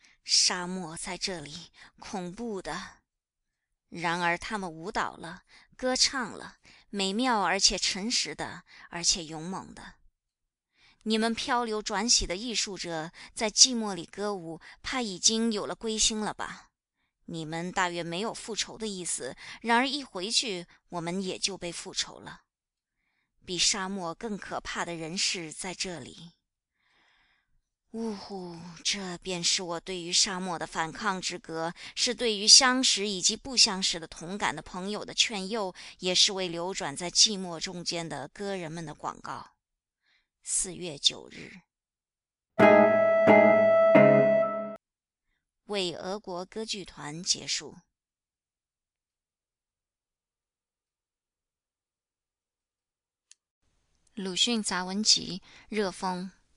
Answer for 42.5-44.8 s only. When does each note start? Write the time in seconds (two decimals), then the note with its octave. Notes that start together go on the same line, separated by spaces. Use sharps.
42.59 A2 G#3 D#4 G#4 E5
43.27 A2 G#3 D#4 G#4
43.95 C#3 G#3 C4 D#4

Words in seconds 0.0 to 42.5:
沙漠在这里，恐怖的。然而他们舞蹈了，歌唱了，美妙而且诚实的，而且勇猛的。你们漂流转徙的艺术者，在寂寞里歌舞，怕已经有了归心了吧？你们大约没有复仇的意思，然而一回去，我们也就被复仇了。比沙漠更可怕的人是在这里。呜呼！这便是我对于沙漠的反抗之歌，是对于相识以及不相识的同感的朋友的劝诱，也是为流转在寂寞中间的歌人们的广告。四月九日，